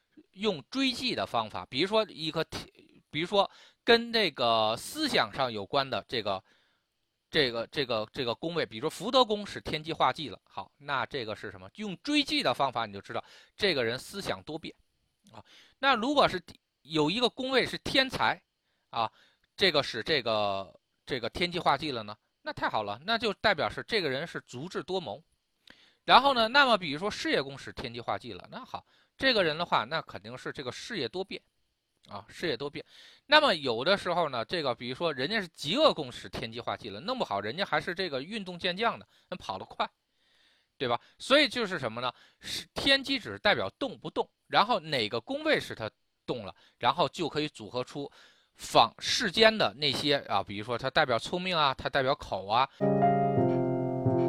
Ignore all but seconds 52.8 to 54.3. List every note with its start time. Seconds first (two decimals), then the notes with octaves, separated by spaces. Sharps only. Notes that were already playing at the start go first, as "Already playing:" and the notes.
Already playing: C#3 G3 D#5
53.02 F5
53.36 C3 F3
54.06 C3 F3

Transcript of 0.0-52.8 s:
用追记的方法，比如说一个天，比如说跟那个思想上有关的这个、这个、这个、这个宫位，比如说福德宫是天机化忌了，好，那这个是什么？用追记的方法，你就知道这个人思想多变啊。那如果是。有一个宫位是天才，啊，这个使这个这个天机化忌了呢，那太好了，那就代表是这个人是足智多谋。然后呢，那么比如说事业宫使天机化忌了，那好，这个人的话，那肯定是这个事业多变，啊，事业多变。那么有的时候呢，这个比如说人家是极恶宫使天机化忌了，弄不好人家还是这个运动健将呢，能跑得快，对吧？所以就是什么呢？是天机只是代表动不动，然后哪个宫位使他。动了，然后就可以组合出仿世间的那些啊，比如说它代表聪明啊，它代表口啊。